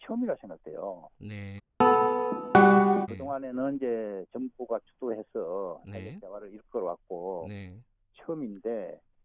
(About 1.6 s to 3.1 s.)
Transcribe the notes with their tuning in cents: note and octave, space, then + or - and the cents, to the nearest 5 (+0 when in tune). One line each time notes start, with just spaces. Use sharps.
B3 +0 A4 -15
G3 +20 F#4 +25 F#5 +5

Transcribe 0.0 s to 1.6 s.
처음이라 생각돼요. 네.